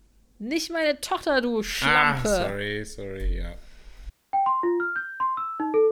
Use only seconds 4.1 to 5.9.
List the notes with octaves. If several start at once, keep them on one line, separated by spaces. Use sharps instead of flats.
G5
C6
F4
F6
G6
C6
E6
D#4
A4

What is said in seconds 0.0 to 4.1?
Nicht meine Tochter, du Ah, Schlampe. sorry, sorry, ja.